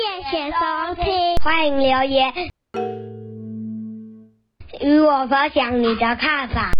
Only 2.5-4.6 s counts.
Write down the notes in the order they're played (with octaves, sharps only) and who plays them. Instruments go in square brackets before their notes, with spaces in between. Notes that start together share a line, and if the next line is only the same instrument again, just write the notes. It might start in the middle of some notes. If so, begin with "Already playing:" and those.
[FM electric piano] A2 A3 [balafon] G4 A#4 F#5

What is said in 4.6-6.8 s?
与我分享你的看法。